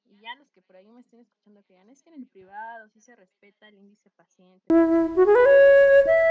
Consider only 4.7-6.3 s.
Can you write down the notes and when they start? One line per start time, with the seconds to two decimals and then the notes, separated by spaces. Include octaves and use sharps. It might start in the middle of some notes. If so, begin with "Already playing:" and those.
Already playing: E4
5.16 F#4
5.26 G#4
5.35 B4
5.46 C#5
6.07 E5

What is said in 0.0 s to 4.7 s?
Y ya los que por ahí me estén escuchando que es que en el privado sí se respeta el índice paciente.